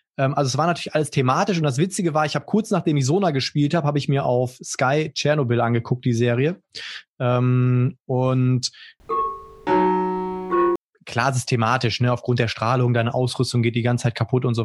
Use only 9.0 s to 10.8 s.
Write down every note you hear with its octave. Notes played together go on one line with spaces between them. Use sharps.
G4 A4
F#3 D#4 C#5
F4 G4 C5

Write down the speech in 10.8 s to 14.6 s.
klar systematisch, ne, aufgrund der Strahlung, deine Ausrüstung geht die ganze Zeit kaputt und so